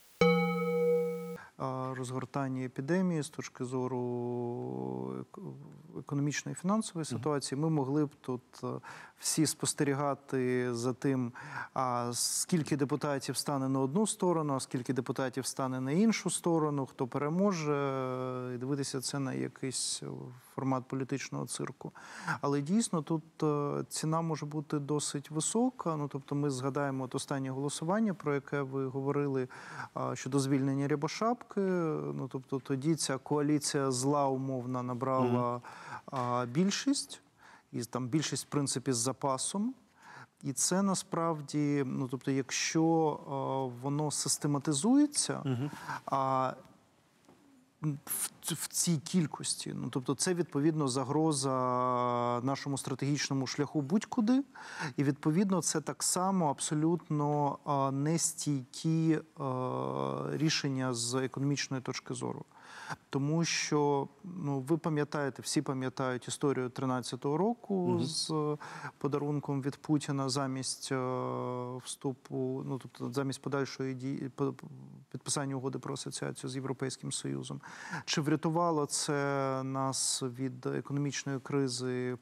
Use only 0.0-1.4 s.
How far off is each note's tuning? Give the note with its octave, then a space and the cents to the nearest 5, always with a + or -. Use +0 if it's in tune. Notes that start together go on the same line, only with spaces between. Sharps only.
F3 +0 B4 -45